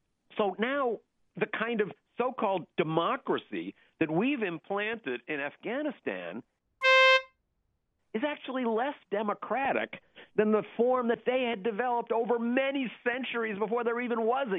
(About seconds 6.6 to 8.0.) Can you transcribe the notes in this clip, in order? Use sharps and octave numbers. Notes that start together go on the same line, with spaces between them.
C5